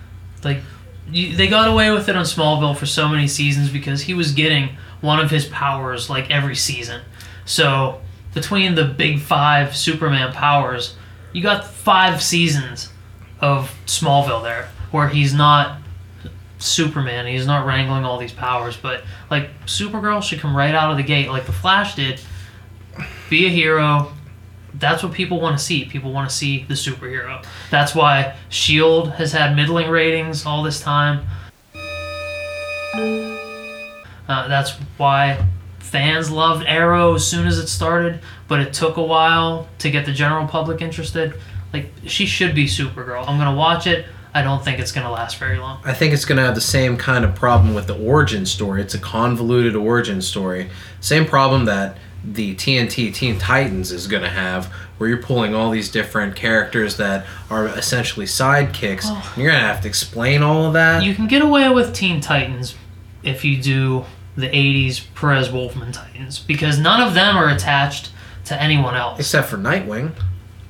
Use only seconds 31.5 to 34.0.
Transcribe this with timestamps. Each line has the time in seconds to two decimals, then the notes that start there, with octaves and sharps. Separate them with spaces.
31.75 F2 D5 D#6
32.93 A3 A4